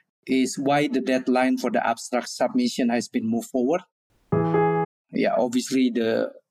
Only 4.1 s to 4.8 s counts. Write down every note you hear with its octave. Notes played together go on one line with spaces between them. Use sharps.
E3 G#4
G#4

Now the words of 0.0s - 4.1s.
is why the deadline for the abstract submission has been moved forward.